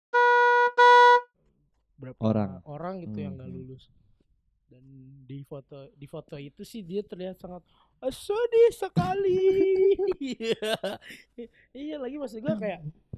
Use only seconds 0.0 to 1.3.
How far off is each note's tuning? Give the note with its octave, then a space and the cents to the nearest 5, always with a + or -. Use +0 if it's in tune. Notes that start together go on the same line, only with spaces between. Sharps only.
B4 -35
B4 -25